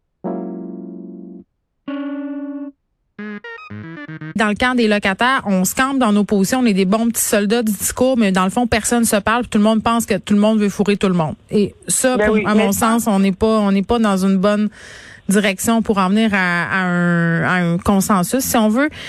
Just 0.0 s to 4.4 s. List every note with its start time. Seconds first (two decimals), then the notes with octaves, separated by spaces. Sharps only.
0.24 F#3 G#3 A#3 C#4 E4 F4
1.88 C#4 D4
3.19 G#3
3.44 A#4
3.58 D#6
3.70 G#2
3.83 E3
3.96 D4
4.08 D#3
4.21 D#3